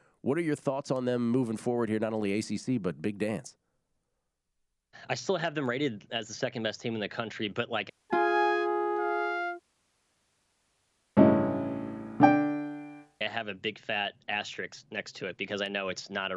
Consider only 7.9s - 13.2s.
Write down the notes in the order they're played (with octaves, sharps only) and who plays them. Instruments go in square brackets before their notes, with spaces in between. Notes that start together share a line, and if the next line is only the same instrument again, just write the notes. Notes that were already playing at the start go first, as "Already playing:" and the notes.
[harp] F4 [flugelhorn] G#4 [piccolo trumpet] G#5
[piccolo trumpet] F5
[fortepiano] A1 G2 C#3 G#3 C#4 E4
D3 D4 G5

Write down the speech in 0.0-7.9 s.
What are your thoughts on them moving forward here? Not only ACC but Big Dance. I still have them rated as the second best team in the country, but like